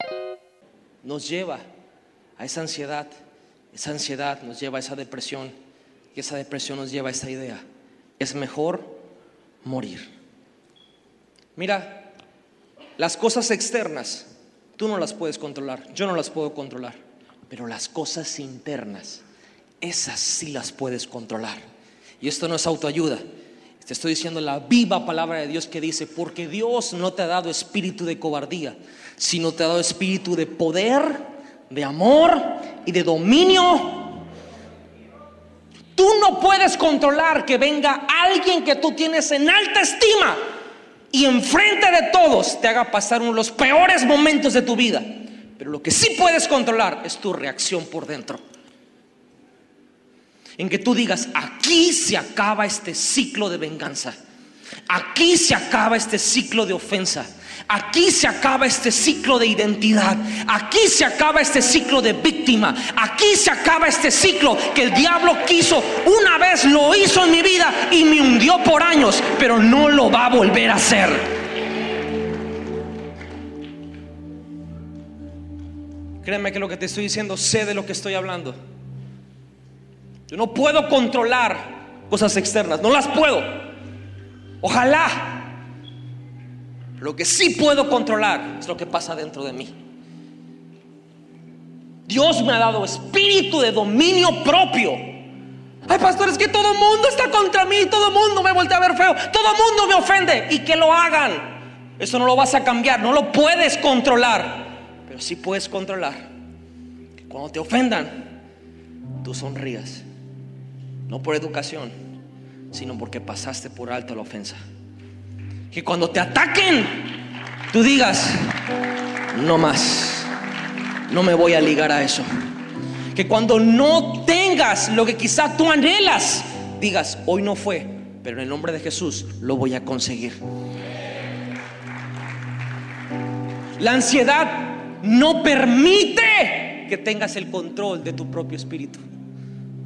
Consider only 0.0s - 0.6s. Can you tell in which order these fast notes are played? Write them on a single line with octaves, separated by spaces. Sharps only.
F5 C5 D#5 F#4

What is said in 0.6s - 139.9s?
nos lleva a esa ansiedad. Esa ansiedad nos lleva a esa depresión y esa depresión nos lleva a esa idea es mejor morir. Mira, las cosas externas tú no las puedes controlar, yo no las puedo controlar, pero las cosas internas, esas sí las puedes controlar. Y esto no es autoayuda. Te estoy diciendo la viva palabra de Dios que dice, porque Dios no te ha dado espíritu de cobardía, sino te ha dado espíritu de poder, de amor y de dominio Tú no puedes controlar que venga alguien que tú tienes en alta estima y enfrente de todos te haga pasar uno de los peores momentos de tu vida. Pero lo que sí puedes controlar es tu reacción por dentro. En que tú digas, aquí se acaba este ciclo de venganza. Aquí se acaba este ciclo de ofensa. Aquí se acaba este ciclo de identidad. Aquí se acaba este ciclo de víctima. Aquí se acaba este ciclo que el diablo quiso. Una vez lo hizo en mi vida y me hundió por años, pero no lo va a volver a hacer. Créeme que lo que te estoy diciendo, sé de lo que estoy hablando. Yo no puedo controlar cosas externas, no las puedo. Ojalá lo que sí puedo controlar es lo que pasa dentro de mí. Dios me ha dado espíritu de dominio propio. Ay, pastor, es que todo el mundo está contra mí, todo el mundo me voltea a ver feo, todo el mundo me ofende y que lo hagan. Eso no lo vas a cambiar, no lo puedes controlar, pero sí puedes controlar que cuando te ofendan, tú sonrías, no por educación, sino porque pasaste por alto la ofensa que cuando te ataquen, tú digas, no más, no me voy a ligar a eso. Que cuando no tengas lo que quizá tú anhelas, digas, hoy no fue, pero en el nombre de Jesús lo voy a conseguir. La ansiedad no permite que tengas el control de tu propio espíritu.